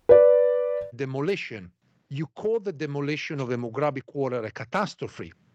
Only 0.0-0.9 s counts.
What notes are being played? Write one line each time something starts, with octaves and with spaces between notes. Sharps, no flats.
B4 D5